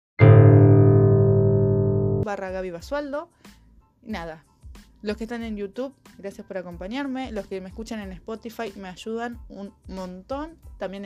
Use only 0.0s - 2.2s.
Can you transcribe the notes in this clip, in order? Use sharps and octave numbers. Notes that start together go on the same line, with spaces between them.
G1 A2 C7